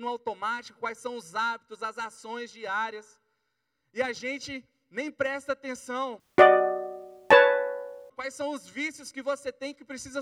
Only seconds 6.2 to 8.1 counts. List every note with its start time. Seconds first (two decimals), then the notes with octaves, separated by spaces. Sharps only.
6.38 F#4 D5 D#5
7.31 B4 C#5 A5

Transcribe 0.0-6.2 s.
no automático? Quais são os hábitos, as ações diárias? E a gente nem presta atenção.